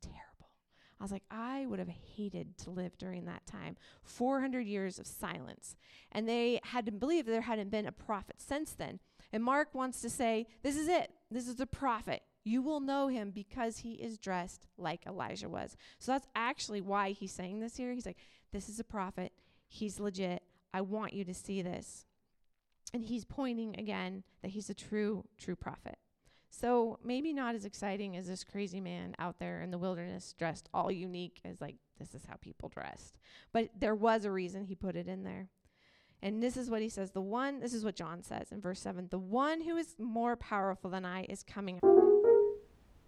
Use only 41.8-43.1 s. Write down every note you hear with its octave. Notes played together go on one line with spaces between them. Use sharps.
F4 G4
F#4 G#4
G#4 A#4